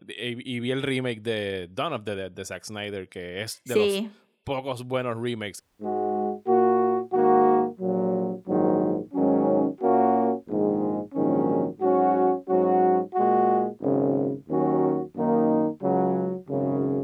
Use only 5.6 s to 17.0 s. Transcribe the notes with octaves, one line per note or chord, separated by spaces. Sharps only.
G#2 G#3 F#4
A#2 A#3 F#4
G#2 D#3 A#3 F#4
A#1 A#2 F#3
A#1 G#2 D#3 F#3
G#2 D#3 F#3 C#4
A#2 A#3 C#4 F#4
A#1 G#2 D#3 G#3
A#1 G#2 D#3 F#3 C#4
G#2 F#3 C#4 F#4
G#2 F#3 C#4 F#4
A#2 G#3 F#4
G#1 F#2 C#3
D#2 D#3 F#3 C#4 F#4
F#2 D#3 A#3 D#4
C#2 C#3 F#3
G#1 F#2 C#3